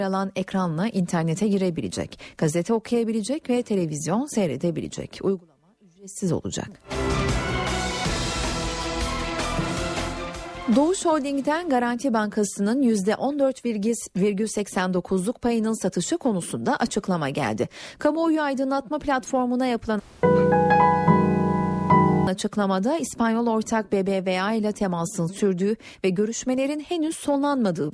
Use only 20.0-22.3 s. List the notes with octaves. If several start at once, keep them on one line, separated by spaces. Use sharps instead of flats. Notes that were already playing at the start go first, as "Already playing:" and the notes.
F#2 D#3 G#3 B4
G#5
G#5
B5
F#2 D#3 G#3 B5
F#2 D#3 G#3 B5